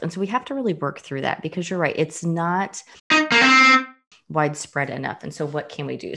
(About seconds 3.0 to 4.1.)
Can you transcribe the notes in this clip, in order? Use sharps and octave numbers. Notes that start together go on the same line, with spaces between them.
D#4
A#3
C4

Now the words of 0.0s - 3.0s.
And so we have to really work through that because you're right, it's not